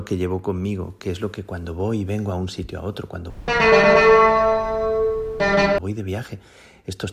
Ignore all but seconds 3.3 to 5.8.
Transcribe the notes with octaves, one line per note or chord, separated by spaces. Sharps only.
A#3
A3
G3
A3
A3
G3
G3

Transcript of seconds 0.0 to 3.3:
que llevo conmigo? ¿Qué es lo que cuando voy y vengo a un sitio a otro, cuando